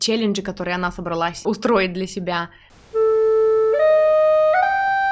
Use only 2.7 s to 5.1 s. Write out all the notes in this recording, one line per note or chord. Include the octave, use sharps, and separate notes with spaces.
A4
D5
D#5
F#5
G5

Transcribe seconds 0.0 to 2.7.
челлендже, который она собралась устроить для себя.